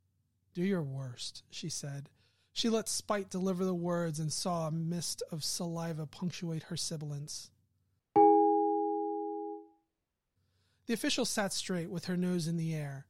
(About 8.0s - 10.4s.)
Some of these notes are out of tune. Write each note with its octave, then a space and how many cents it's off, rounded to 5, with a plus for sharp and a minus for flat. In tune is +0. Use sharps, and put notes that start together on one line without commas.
E4 -20 G#4 +0 G#5 -30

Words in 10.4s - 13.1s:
The official sat straight with her nose in the air.